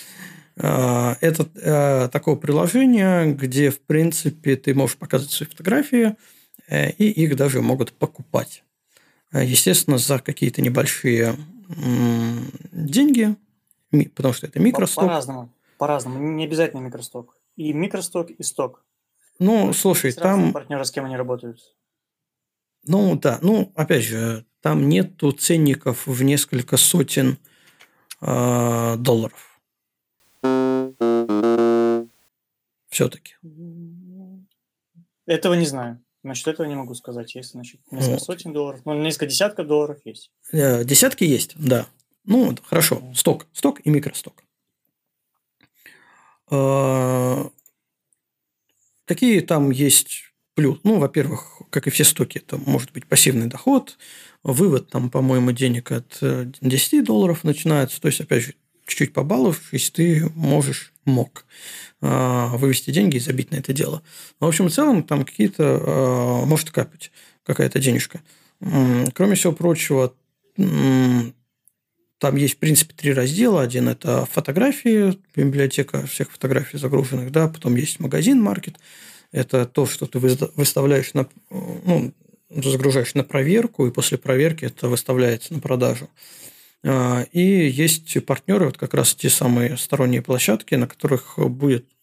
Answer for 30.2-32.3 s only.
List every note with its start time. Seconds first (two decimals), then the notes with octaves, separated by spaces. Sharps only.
30.44 C3
31.01 A#2
31.29 G#2
31.43 A#2
31.57 A#2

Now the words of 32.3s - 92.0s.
Все-таки. Этого не знаю. Насчет этого не могу сказать. Есть, значит, несколько вот. сотен долларов. Ну, несколько десятков долларов есть. Э, десятки есть, да. Ну, хорошо. Сток. Сток и микросток. А, какие там есть плюс? Ну, во-первых, как и все стоки, это может быть пассивный доход, вывод там, по-моему, денег от 10 э, долларов начинается, то есть, опять же, чуть-чуть побаловавшись, ты можешь, мог а, вывести деньги и забить на это дело. Но, в общем, в целом там какие-то, а, может капать какая-то денежка. Кроме всего прочего, там есть, в принципе, три раздела. Один– это фотографии, библиотека всех фотографий загруженных, да, потом есть магазин, маркет. Это то, что ты выставляешь на, ну, загружаешь на проверку, и после проверки это выставляется на продажу. А, и есть партнеры, вот как раз те самые сторонние площадки, на которых будет,